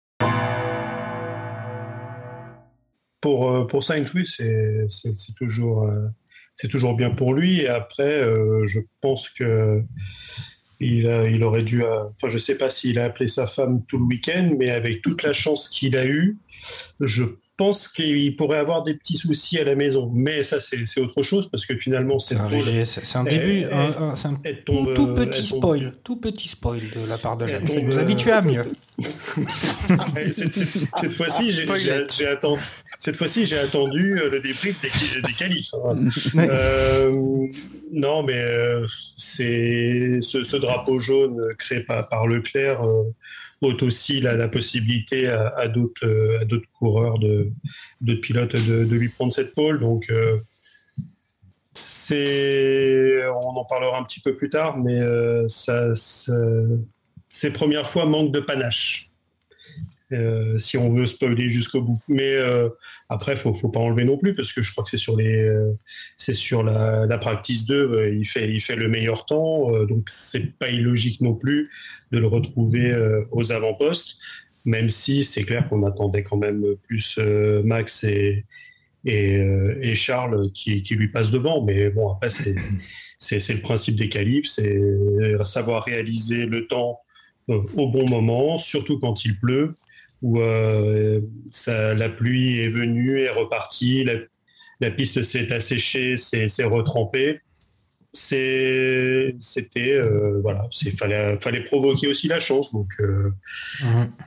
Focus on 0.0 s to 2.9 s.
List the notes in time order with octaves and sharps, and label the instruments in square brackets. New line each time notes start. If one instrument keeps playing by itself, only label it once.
[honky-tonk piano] A1 B2 C6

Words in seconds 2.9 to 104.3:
pour pour Sainz, oui, c'est toujours c'est toujours bien pour lui. Et après, je pense que il, il aurait dû, enfin, je sais pas s'il a appelé sa femme tout le week-end, mais avec toute la chance qu'il a eue, je pense qu'il pourrait avoir des petits soucis à la maison. Mais ça, c'est autre chose parce que finalement, c'est un, un, début, c'est un, tout, petit spoil, tout petit spoil de la part de l'homme. Vous vous habituez à mieux. cette, fois-ci, j'ai attendu. Cette fois-ci, j'ai attendu euh, le débrief des, des qualifs. Hein. Euh, non, mais euh, c'est ce, drapeau jaune créé par, par Leclerc ôte aussi la, possibilité à, d'autres à d'autres coureurs de d'autres pilotes de, lui prendre cette pole. Donc c'est on en parlera un petit peu plus tard, mais euh, ça, ces premières fois manque de panache. Si on veut spoiler jusqu'au bout. Mais après, faut, faut pas enlever non plus parce que je crois que c'est sur les, c'est sur la, la practice 2, il fait, il fait le meilleur temps, donc c'est pas illogique non plus de le retrouver euh, aux avant-postes. même si c'est clair qu'on attendait quand même plus euh, Max et, et, euh, Charles qui, qui, lui passent devant. Mais bon, après, c'est, c'est, le principe des qualifs, c'est savoir réaliser le temps euh, au bon moment, surtout quand il pleut, où ça, la pluie est venue, est repartie, la, la piste s'est asséchée, s'est, retrempée. C'était euh, voilà c'est fallait fallait provoquer aussi la chance donc euh,